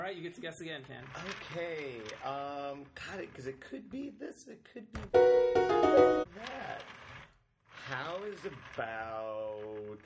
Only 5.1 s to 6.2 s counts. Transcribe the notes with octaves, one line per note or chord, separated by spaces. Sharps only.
F#4 A#4 B4
F#4 A#4
F4 G#4
D#4 F#4
C#5
D#4 F#4 B4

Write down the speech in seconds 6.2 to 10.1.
that. How is about